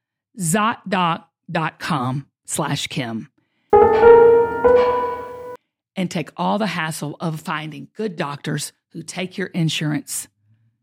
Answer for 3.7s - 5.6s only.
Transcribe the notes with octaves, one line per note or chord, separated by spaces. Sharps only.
G#4
A4
A#4
B4